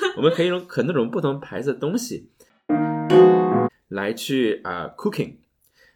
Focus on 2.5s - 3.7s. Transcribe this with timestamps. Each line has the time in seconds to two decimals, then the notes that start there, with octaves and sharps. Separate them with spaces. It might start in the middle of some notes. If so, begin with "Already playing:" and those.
2.69 D#3 A#3 D#4
3.10 F3 G#3 B3 D#4 F#4
3.51 A#2 G#3 B3